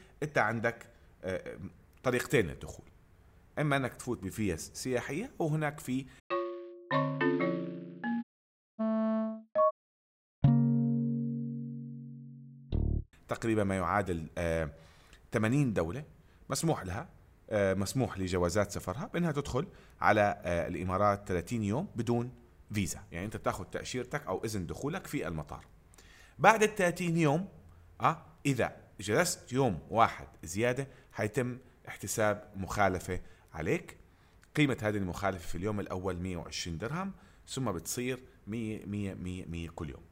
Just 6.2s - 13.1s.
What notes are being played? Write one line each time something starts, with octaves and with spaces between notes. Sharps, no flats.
F4 C#5 C#6
D3 C4 C#5 D#5 C6 C#6
C4 C#4 F4 A4
F3 E4 C#5
A#3
A3
D#5 C#6
C#3 A#3
D1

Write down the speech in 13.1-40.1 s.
تقريبا ما يعادل 80 دولة مسموح لها مسموح لجوازات سفرها بأنها تدخل على الإمارات 30 يوم بدون فيزا. يعني أنت بتاخذ تأشيرتك أو إذن دخولك في المطار. بعد ال 30 يوم أه إذا جلست يوم واحد زيادة حيتم احتساب مخالفة عليك. قيمة هذه المخالفة في اليوم الأول 120 درهم ثم بتصير 100 100 100 100 كل يوم.